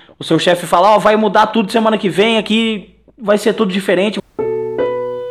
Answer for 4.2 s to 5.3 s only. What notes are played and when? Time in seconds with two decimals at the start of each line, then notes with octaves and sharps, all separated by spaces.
4.39 B2 A4
4.78 B4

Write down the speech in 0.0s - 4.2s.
o seu chefe falar, ó, oh, vai mudar tudo semana que vem aqui, vai ser tudo diferente.